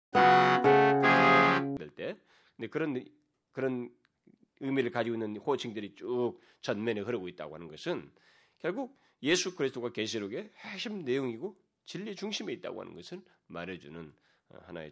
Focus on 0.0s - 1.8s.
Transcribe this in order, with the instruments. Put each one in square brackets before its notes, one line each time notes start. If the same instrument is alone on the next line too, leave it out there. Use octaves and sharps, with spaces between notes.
[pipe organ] C#3 F#3 F#5 [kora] B3 F4 F#4
[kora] C#3 C5 F#5 [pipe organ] A3
[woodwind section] C3 A#3 G#4 [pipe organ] F3 F#3 G4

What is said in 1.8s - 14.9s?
될 때, 근데 그런 그런 의미를 가지고 있는 호칭들이 쭉 전면에 흐르고 있다고 하는 것은 결국 예수 그리스도가 계시록의 핵심 내용이고 진리 중심에 있다고 하는 것을 말해주는 어, 하나의